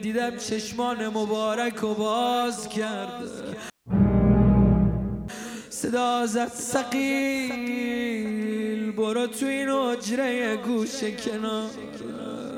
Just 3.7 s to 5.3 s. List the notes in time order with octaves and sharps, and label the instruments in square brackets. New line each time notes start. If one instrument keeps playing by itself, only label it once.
[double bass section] B1 G2 A#2 E3 G3 G#3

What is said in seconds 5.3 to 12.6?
صدا زد سقیل برو تو این حجره گوش کنار.